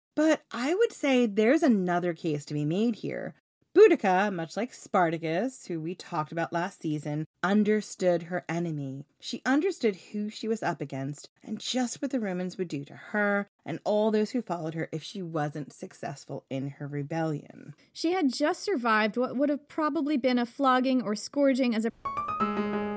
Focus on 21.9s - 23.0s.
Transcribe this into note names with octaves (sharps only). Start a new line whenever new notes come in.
C#6
D6
D#6
G#3 E6
G#3
G#3